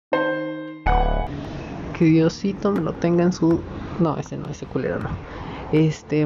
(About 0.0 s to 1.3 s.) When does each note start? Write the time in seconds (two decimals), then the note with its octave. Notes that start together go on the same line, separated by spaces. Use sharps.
0.12 D#3 C5
0.86 D1 B4 F#5 G#5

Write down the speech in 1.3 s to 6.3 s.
que Diosito me lo tenga en su. No, ese no, ese culero no. Este.